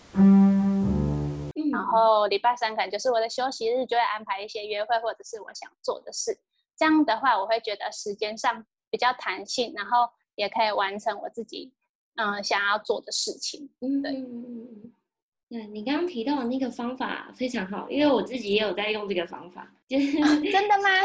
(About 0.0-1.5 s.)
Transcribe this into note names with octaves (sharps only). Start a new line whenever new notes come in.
G3
D2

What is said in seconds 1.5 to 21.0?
然后礼拜三可能就是我的休息日，就会安排一些约会或者是我想做的事，这样的话我会觉得时间上比较弹性，然后也可以完成我自己。嗯，想要做的事情，嗯，对，对你刚刚提到的那个方法非常好，因为我自己也有在用这个方法，就是、哦、真的吗？